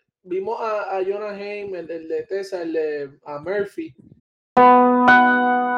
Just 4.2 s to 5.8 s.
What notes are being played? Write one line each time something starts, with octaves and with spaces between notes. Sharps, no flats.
B3
F#5